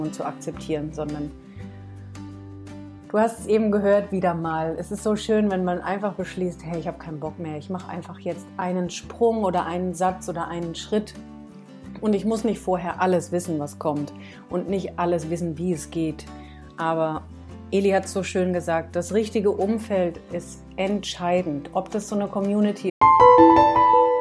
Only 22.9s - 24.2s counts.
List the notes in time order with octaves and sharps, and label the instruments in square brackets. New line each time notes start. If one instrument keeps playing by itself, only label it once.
[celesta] A5 [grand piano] C6
[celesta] B4 [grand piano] B5
[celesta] E4 [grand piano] A5
[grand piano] B5
[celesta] D5 [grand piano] A5
[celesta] A5 [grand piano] B5
[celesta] B4